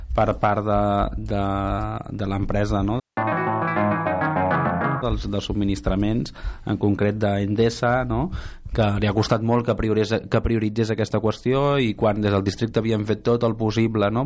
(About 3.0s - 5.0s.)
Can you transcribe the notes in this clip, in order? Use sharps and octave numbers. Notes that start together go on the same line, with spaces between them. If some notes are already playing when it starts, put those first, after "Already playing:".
A2 D4
D#4
E3
F#4
A2
E3
E4
G#2 F4
E3 D#4
F#2 D#4
D#3 C#4
F#2 C4
C#3 E3 B3
F2 A3
C#3 E3 A#3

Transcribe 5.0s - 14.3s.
dels, dels subministraments, en concret d'Endesa, no? Que li ha costat molt que prioritzés, que prioritzés aquesta qüestió i quan des del districte havien fet tot el possible no?